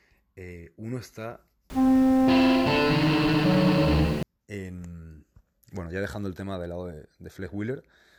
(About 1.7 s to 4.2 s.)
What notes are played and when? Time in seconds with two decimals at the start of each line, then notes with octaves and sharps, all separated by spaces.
1.74 C4
2.28 E4 F4
2.66 D4 A4
2.90 D3 D#3
3.41 F#3
3.81 D2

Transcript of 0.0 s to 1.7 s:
Eh, uno está